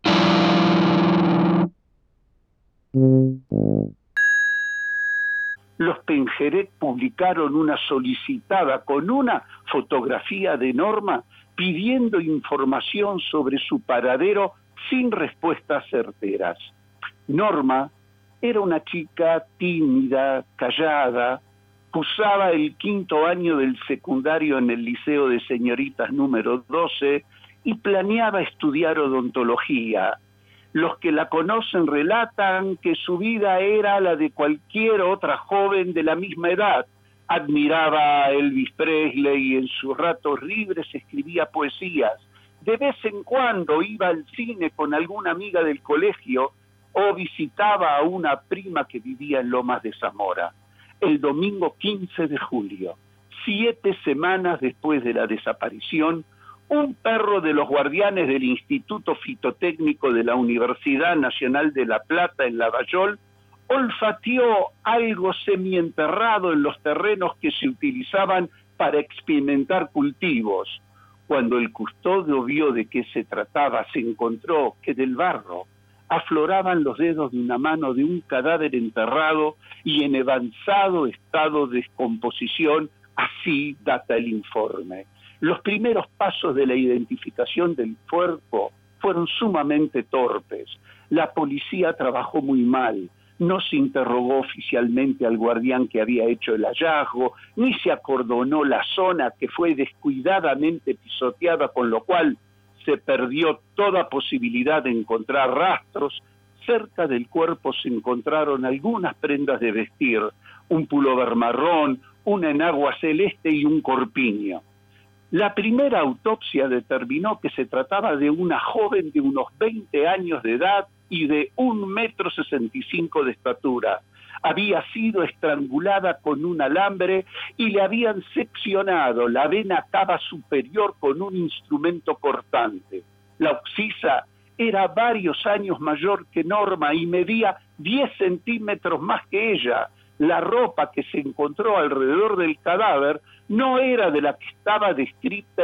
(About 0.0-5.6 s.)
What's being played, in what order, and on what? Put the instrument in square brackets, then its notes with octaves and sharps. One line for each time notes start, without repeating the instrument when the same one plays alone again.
[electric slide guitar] F3 G3 D4 E4 F4
[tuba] C3
G#1
[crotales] G#6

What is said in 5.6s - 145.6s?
los Penjerec publicaron una solicitada con una fotografía de Norma pidiendo información sobre su paradero sin respuestas certeras. Norma era una chica tímida, callada, cursaba el quinto año del secundario en el Liceo de Señoritas número 12 y planeaba estudiar odontología. Los que la conocen relatan que su vida era la de cualquier otra joven de la misma edad. Admiraba a Elvis Presley y en sus ratos libres escribía poesías. De vez en cuando iba al cine con alguna amiga del colegio o visitaba a una prima que vivía en Lomas de Zamora. El domingo 15 de julio, siete semanas después de la desaparición, un perro de los guardianes del Instituto Fitotécnico de la Universidad Nacional de La Plata en Lavallol olfateó algo semienterrado en los terrenos que se utilizaban para experimentar cultivos. Cuando el custodio vio de qué se trataba, se encontró que del barro afloraban los dedos de una mano de un cadáver enterrado y en avanzado estado de descomposición, así data el informe. Los primeros pasos de la identificación del cuerpo fueron sumamente torpes. La policía trabajó muy mal. No se interrogó oficialmente al guardián que había hecho el hallazgo, ni se acordonó la zona que fue descuidadamente pisoteada, con lo cual se perdió toda posibilidad de encontrar rastros. Cerca del cuerpo se encontraron algunas prendas de vestir, un pullover marrón, una enagua celeste y un corpiño. La primera autopsia determinó que se trataba de una joven de unos 20 años de edad y de un metro sesenta y cinco de estatura. había sido estrangulada con un alambre y le habían seccionado la vena cava superior con un instrumento cortante. La oxisa era varios años mayor que Norma y medía 10 centímetros más que ella. La ropa que se encontró alrededor del cadáver no era de la que estaba descrita